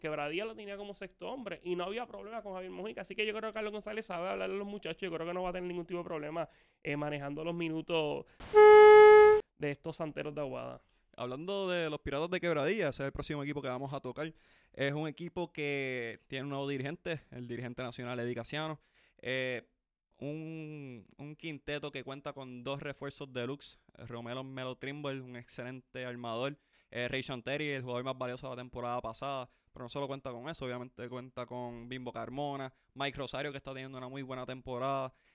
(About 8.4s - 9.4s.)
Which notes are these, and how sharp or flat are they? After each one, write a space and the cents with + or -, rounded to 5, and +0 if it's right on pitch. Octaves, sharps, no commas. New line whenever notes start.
G#4 +35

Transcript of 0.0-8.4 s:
quebradilla lo tenía como sexto hombre y no había problema con Javier Monjica, así que yo creo que Carlos González sabe hablarle a los muchachos, yo creo que no va a tener ningún tipo de problema eh, manejando los minutos